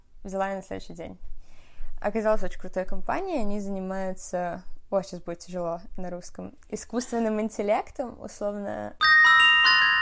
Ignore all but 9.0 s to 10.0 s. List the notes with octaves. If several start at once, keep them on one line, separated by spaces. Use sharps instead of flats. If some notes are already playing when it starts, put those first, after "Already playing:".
D#6 G6 A#6
B5 E6
F7
C6 F#6 A6
G#6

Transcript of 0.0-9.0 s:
взяла ее на следующий день. Оказалась очень крутой компанией, они занимаются, о, сейчас будет тяжело на русском, искусственным интеллектом, условно,